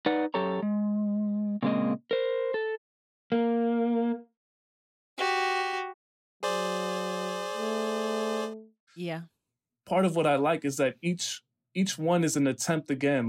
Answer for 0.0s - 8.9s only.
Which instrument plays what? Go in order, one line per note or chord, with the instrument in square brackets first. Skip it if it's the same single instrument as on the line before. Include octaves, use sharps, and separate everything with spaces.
[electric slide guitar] D#4 B4 D5 F#5
F#2 G4 A4 C#5 A#5
G#3
A#2 C#3 G#3 A#3 C4 D#5
A#4 C5
A4
A#3
[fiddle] F#4 G4
[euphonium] F#3 [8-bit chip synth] G#4 C5 D5
[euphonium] A3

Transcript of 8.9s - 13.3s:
yeah, part of what I like is that each each one is an attempt again.